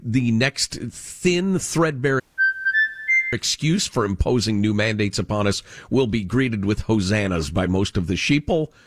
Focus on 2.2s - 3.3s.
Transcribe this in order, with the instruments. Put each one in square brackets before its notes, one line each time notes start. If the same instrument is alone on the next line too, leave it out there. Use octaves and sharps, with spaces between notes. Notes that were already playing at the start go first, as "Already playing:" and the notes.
[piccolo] G6
G6
A6
C7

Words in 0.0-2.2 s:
the next thin, threadbare